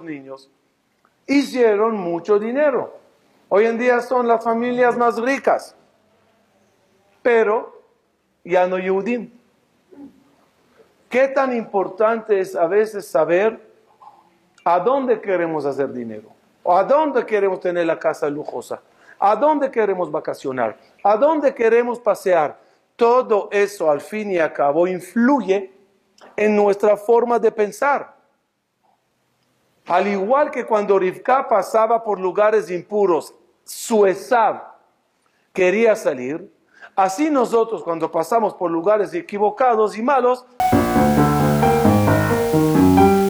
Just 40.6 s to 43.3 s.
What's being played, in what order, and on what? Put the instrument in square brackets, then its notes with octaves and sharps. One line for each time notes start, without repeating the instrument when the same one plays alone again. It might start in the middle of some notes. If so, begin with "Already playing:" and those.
Already playing: [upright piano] F#5
A#1
D2
D3
D2
A#3 G5
G#2
G#1
A#3
D#3
F#2
G3 G5